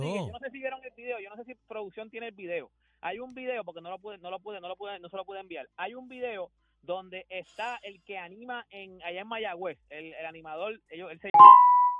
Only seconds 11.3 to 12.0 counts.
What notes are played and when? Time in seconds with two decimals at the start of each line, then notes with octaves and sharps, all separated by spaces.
11.34 G#5
11.39 C6
11.45 B5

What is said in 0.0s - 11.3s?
Rodríguez, yo no sé si vieron el video, yo no sé si producción tiene el video. Hay un video, porque no lo pude, no lo pude, no lo pude, no se lo pude enviar. Hay un video donde está el que anima en allá en Mayagüez, el, el animador, ellos, él se